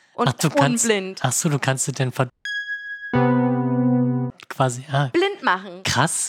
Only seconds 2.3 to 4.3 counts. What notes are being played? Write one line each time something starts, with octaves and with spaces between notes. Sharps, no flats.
G#6
C3 B3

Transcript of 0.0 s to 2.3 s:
Und Ach, du kannst, unblind. ach so, du kannst es dann